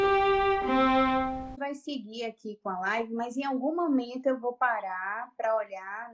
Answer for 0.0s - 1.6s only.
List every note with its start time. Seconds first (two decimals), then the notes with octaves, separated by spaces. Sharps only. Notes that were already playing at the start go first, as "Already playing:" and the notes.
Already playing: G4
0.65 C4